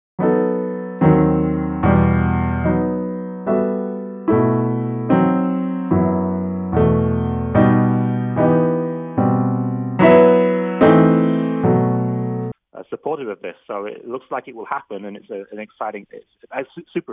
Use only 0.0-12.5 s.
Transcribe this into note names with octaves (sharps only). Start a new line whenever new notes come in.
F#3 B3 D#4 A4
D#2 D#3 F#3 C4
E2 B2 G3
F#3 B3 D#4
G3 B3 F#4 A4 E5
B2 A3 E4
F#3 C4 D#4
F#2 F#3 B3 E4
E2 B2 A3
B2 G3 D#4
E3 B3 D#4 G4 D#5
B2 G3 C4
F#3 B3 E4 B4 E5
E3 A3 C4 D#4
B2 F#3 A3